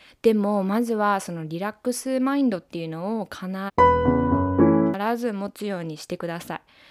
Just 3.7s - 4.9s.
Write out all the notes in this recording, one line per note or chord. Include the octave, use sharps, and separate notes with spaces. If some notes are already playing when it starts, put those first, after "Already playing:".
E1 B4 B5
E2 C#3
F#2
E3 A3 C#4 E4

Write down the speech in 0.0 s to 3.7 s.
でもまずはそのリラックスマインドっていうのを必